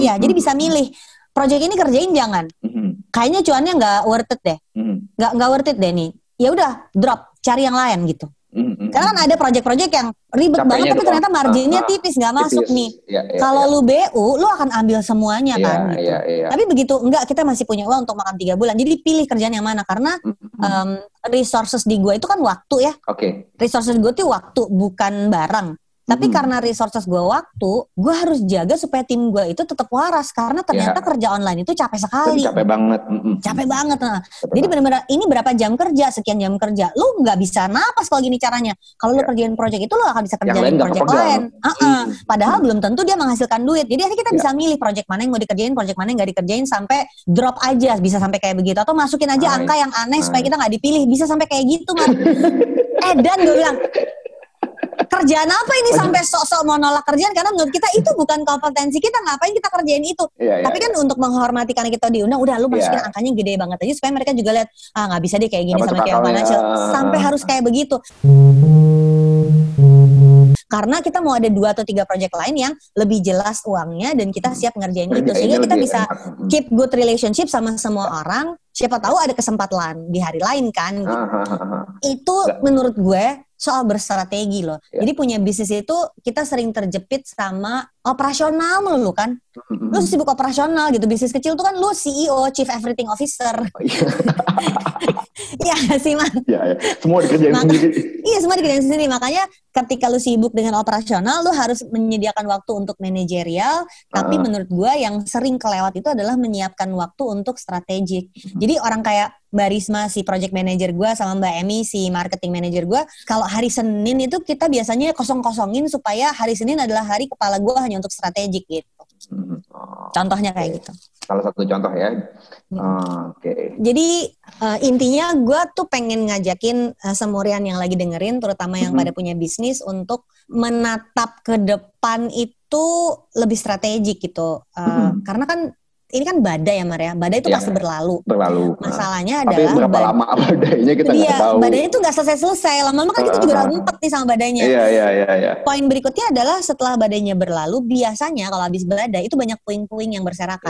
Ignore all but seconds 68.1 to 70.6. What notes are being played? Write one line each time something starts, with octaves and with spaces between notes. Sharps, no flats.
C#3
D#3
C#3
C#3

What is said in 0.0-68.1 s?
Ya, jadi bisa milih. Project ini kerjain jangan. Mhm. Kayaknya cuannya nggak worth it deh. Mhm. nggak nggak worth it deh nih ya udah drop cari yang lain gitu Mhm. karena kan ada project-project yang ribet Capeknya banget tapi ternyata marginnya ah, ah, tipis nggak masuk Tipis. nih Ya, ya, kalau ya. lu BU lu akan ambil semuanya Iya, kan gitu iya, iya. tapi begitu enggak kita masih punya uang untuk makan tiga bulan jadi pilih kerjaan yang mana karena Mhm. um, resources di gua itu kan waktu ya Oke. resources gue tuh waktu bukan barang Tapi Mhm. karena resources gue waktu, gue harus jaga supaya tim gue itu tetap waras karena ternyata kerja online itu capek sekali. capek banget. Capek banget. Nah. Capek Jadi benar-benar ini berapa jam kerja, sekian jam kerja. Lu nggak bisa napas kalau gini caranya. Kalau lu Ya. kerjain project itu lu akan bisa kerjain project lain. Heeh. Hmm. Padahal belum tentu dia menghasilkan duit. Jadi akhirnya kita Ya. bisa milih project mana yang mau dikerjain, project mana yang nggak dikerjain sampai drop aja bisa sampai kayak begitu atau masukin aja Nice. angka yang aneh supaya Nice. kita nggak dipilih bisa sampai kayak gitu Mar. eh dan gue bilang kerjaan apa ini sampai sok-sok mau nolak kerjaan? Karena menurut kita itu bukan kompetensi kita. Ngapain kita kerjain itu? Iya, iya, tapi kan untuk menghormati karena kita diundang udah lu masukin Iya. angkanya gede banget aja supaya mereka juga lihat ah nggak bisa deh kayak gini sama masuk kayak financial sampai harus kayak begitu.